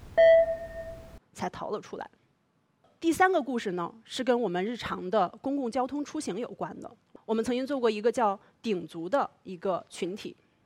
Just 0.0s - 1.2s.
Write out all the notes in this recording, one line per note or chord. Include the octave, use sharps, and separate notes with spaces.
E5